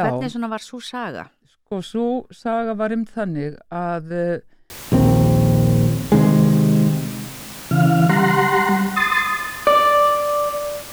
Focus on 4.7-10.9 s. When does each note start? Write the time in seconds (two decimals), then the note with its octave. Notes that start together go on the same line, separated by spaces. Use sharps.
4.92 A#1 D#2 C4
6.12 C3 D#3 G#3
7.71 C#3 E3 F5
8.09 G3 F#5 A#5 C6
8.96 C6 D#6 A6
9.67 D5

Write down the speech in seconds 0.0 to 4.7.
hvernig svona var svo saga? Sko, svo saga var um þannig að uh,